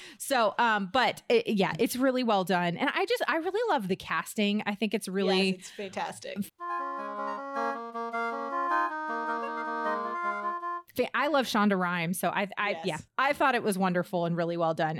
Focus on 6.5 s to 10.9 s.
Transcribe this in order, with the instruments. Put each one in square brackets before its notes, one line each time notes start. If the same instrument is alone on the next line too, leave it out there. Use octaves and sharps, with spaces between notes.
[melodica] F4
G#5
C#4
G#3 G#5
C#4
A#5
C#4
A#3 G#5
A#3
A#3
A#3 F5
C#4
F4
D#4 G#5
D#4
A#3
A#3 A#4
C#5
D#4
F5
A#3
G#3 D#5
F4
F5
G#3
F4
F4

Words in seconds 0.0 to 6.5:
So, um, but it, yeah, it's really well done. And I just, I really love the casting. I think it's really, yes, it's fantastic.